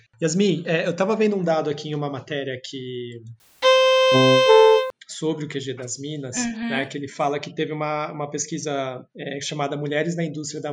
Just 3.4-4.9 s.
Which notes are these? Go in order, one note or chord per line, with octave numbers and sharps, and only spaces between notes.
C5
C3
A4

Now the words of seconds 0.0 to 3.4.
Yasmin, é, eu tava vendo um dado aqui em uma matéria que